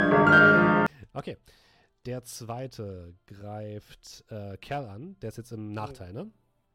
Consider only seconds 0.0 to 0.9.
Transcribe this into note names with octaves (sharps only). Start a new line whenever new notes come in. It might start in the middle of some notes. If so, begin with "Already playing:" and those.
Already playing: G2 F3 G#3 G6 G#6
G#1
F6
G#3 G6
F3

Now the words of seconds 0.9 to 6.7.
Okay. Der zweite greift äh, Kerl an. Der ist jetzt im Nachteil, ne?